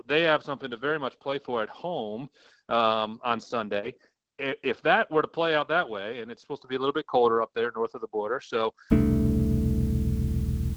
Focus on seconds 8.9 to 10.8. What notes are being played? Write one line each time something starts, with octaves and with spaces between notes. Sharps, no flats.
E1 C2 A3 D4